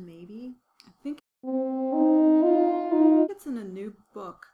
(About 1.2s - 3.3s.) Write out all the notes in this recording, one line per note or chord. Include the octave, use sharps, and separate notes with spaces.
C4
D#4
F4
D#4